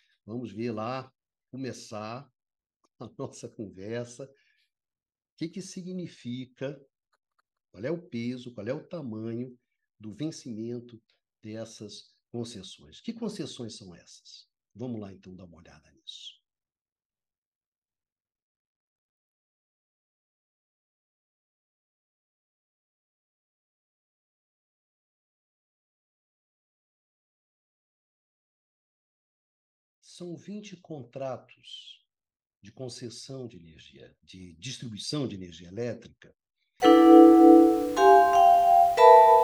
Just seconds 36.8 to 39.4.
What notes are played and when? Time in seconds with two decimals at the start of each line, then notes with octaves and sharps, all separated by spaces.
36.82 D4 E4 A4 B4 F#5
37.97 G4 F5 G#5 C6
38.33 F5 G5
38.97 A#4 B4 E5 A5 B5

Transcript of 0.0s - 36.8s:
vamos ver lá começar a nossa conversa. O que, que significa, qual é o peso, qual é o tamanho do vencimento dessas concessões? Que concessões são essas? Vamos lá, então, dar uma olhada nisso. São 20 contratos de concessão de energia, de distribuição de energia elétrica,